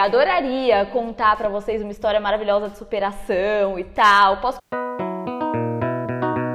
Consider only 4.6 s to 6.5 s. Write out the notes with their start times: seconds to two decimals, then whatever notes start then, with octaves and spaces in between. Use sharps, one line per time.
4.72 B3 B4 D#5
4.99 F#3 E4
5.27 B3
5.41 D#4
5.54 A#2
5.81 B2 E4
6.09 B2
6.22 D#4 F#4
6.36 B2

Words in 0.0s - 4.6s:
adoraria contar para vocês uma história maravilhosa de superação e tal. Posso